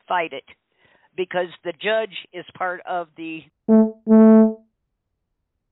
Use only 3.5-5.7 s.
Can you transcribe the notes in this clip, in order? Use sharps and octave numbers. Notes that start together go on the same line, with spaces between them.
A3
A3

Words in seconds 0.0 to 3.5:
fight it because the judge is part of the,